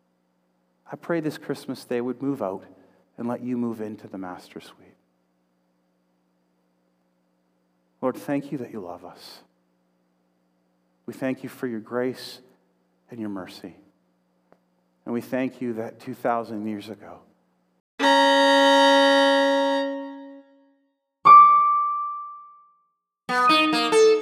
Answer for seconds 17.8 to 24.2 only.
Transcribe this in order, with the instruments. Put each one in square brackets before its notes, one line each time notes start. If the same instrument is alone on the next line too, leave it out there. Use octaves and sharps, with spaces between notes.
[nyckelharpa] C#4 A#5
[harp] C#6 D6
[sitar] B3
D#4
A#3
A4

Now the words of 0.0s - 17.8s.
I pray this Christmas they would move out and let you move into the master suite. Lord, thank you that you love us. We thank you for your grace and your mercy. And we thank you that 2,000 years ago,